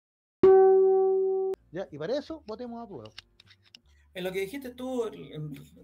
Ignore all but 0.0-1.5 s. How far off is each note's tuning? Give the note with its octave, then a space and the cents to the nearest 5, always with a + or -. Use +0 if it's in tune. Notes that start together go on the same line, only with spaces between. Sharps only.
G4 -45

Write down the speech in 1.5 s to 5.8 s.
¿Ya? Y para eso votemos a puro en lo que dijiste tú,